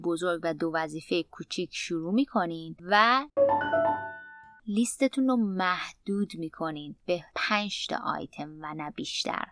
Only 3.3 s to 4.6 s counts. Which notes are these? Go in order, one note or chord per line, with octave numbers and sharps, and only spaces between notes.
C#5
A5
F#6
E5
A5